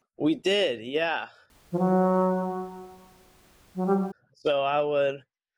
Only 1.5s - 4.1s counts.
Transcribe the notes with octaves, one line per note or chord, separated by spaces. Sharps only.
F3
F#3
F#3
G3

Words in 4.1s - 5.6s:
So I would,